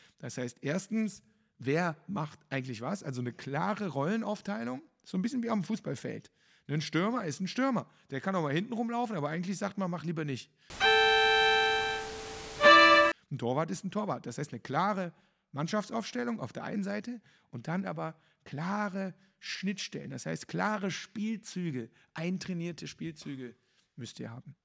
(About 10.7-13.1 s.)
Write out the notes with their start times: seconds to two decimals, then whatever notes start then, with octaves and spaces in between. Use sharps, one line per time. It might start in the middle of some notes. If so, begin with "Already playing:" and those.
10.80 A4 G5
12.63 E4 D5